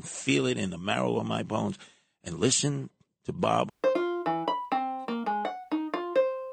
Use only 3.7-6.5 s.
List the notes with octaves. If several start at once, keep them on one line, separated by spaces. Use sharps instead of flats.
C5
F4
E3
B5
C4
A#3
G#3
F#5
D#4
F4
C5